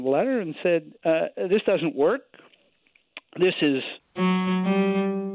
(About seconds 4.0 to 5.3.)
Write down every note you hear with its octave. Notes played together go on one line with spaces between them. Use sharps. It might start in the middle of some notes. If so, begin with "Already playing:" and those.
F#3
G3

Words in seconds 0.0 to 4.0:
a letter and said, uh, This doesn't work. This is